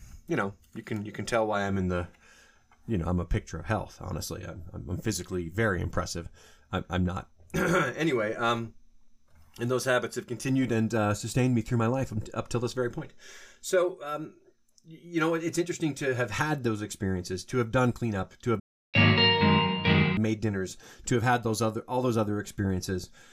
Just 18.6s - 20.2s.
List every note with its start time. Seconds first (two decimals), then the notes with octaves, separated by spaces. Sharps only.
18.95 G#2 D#3 F#3 A#3 C#5
19.18 A#4
19.40 F#2 D#3 G#3
19.85 F#2 D#3 G#3 A#4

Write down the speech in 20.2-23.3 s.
made dinners, to have had those other all those other experiences